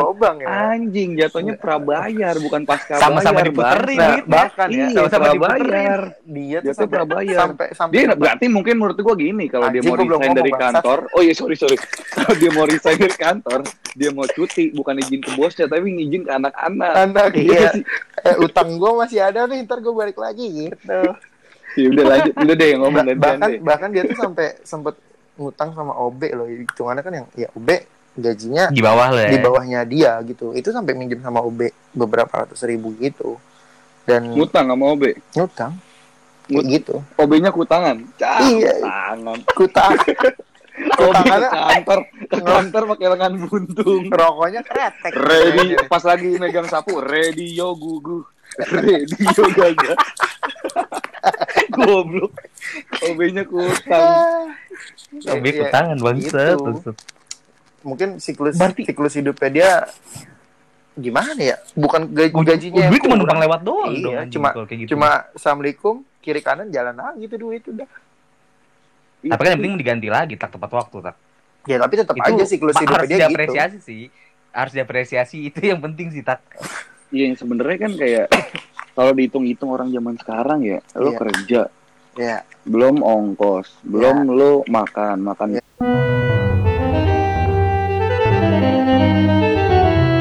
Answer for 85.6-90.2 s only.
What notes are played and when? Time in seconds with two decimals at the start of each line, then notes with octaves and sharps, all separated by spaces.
85.80 B3 B4
85.94 C3
86.09 B2
86.22 B2
86.29 A2
86.36 G2
86.50 F#2
86.64 E2 A4
86.77 E2 C4
86.91 F#2 D#4
87.05 F#2 G4
87.35 E2
87.47 F#2 G4
87.88 G4
87.99 A4
88.09 B4
88.19 A4
88.25 A2
88.30 G2 G4
88.41 E4
88.52 D#4
88.61 C4
88.71 C4
88.85 C4
88.92 G2
88.99 D#4
89.14 D#4
89.27 D#4
89.41 A4
89.55 F#2 G4
89.69 E2 F#4
89.83 F#2 E4
89.97 C3